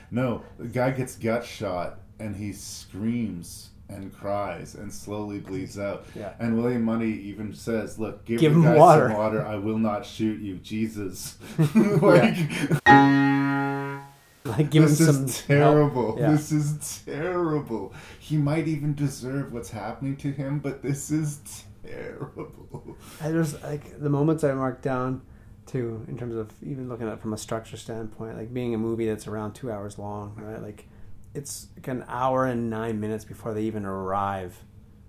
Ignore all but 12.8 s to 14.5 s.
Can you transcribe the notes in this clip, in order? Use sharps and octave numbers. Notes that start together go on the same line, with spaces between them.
C#3 G#4 G#5 A#6